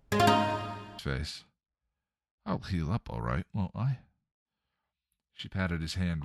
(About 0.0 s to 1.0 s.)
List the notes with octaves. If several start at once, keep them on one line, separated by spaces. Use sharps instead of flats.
G#3
F4
D#4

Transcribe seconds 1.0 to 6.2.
face. I'll heal up all right, won't I? She patted his hand